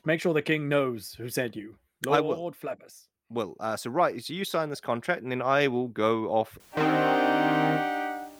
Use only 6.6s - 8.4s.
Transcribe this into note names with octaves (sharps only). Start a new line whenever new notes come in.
D#3 C4 D4 D#4 G4 F#5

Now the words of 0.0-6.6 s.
Make sure the king knows who sent you. Lord. Flappus. Well, uh, so right, so you sign this contract, and then I will go off